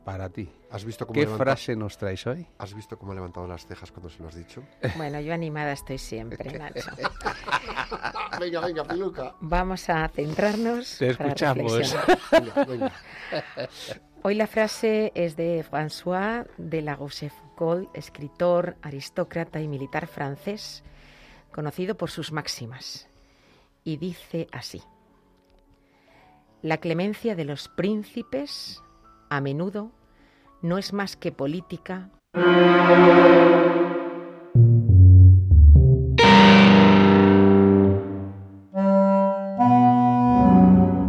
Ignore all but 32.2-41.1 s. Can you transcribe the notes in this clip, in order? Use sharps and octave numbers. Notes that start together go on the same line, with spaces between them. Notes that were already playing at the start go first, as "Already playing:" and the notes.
F3 C#4 E4
A#2
F#2
D2
C3
G2 A#4
G3
B2 B3
C#2 G2 F#3